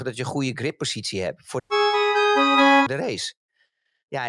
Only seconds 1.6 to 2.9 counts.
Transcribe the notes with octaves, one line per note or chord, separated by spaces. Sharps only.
G#4 C#6 E6
G#4 B5 D#6
G#4 D#6 G6
C#4 B5 D#6
C#4 G#5 B5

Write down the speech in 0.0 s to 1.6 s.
dat je een goede grippositie hebt voor